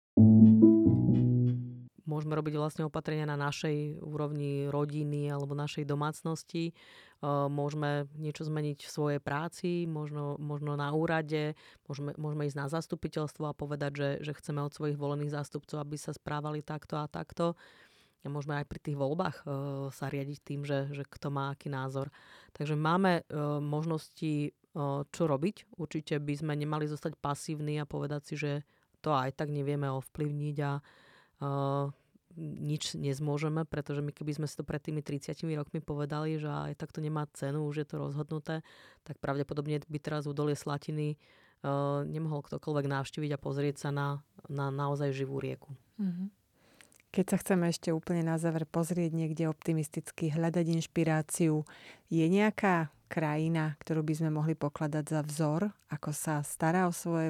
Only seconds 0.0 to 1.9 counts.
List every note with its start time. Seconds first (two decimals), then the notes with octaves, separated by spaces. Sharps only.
0.17 A2
0.39 A3
0.62 E4
0.86 B1
1.08 B2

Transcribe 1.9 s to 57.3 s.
môžeme robiť vlastne opatrenia na našej úrovni rodiny alebo našej domácnosti. Môžeme niečo zmeniť v svojej práci, možno, možno na úrade, môžeme, môžeme ísť na zastupiteľstvo a povedať, že, že chceme od svojich volených zástupcov, aby sa správali takto a takto. A môžeme aj pri tých voľbách sa riadiť tým, že, že kto má aký názor. Takže máme možnosti, čo robiť. Určite by sme nemali zostať pasívni a povedať si, že to aj tak nevieme ovplyvniť a uh, nič nezmôžeme, pretože my keby sme si to pred tými 30 rokmi povedali, že aj tak to nemá cenu, už je to rozhodnuté, tak pravdepodobne by teraz údolie Slatiny uh, nemohol ktokoľvek navštíviť a pozrieť sa na, na naozaj živú rieku. Mm-hmm. Keď sa chceme ešte úplne na záver pozrieť niekde optimisticky, hľadať inšpiráciu, je nejaká krajina, ktorú by sme mohli pokladať za vzor, ako sa stará o svoje